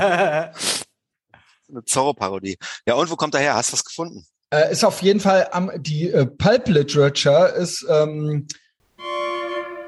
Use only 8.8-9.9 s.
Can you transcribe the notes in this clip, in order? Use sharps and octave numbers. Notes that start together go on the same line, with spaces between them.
F4 D5 C6 C#6